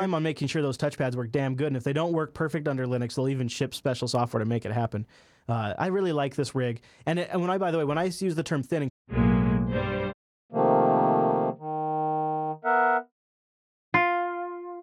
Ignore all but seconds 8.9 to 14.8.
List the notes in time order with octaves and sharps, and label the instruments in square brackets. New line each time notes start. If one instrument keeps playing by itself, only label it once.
[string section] B1 A2 F#3 G#3 A#3
G2 G3 C5
[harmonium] C3 D#3 F3 A3 A#3
D#3
B3 A#4 E5 F#5
[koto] F4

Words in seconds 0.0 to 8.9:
time on making sure those touchpads work damn good. And if they don't work perfect under Linux, they'll even ship special software to make it happen. Uh, I really like this rig. And, it, and when I, by the way, when I use the term thin, in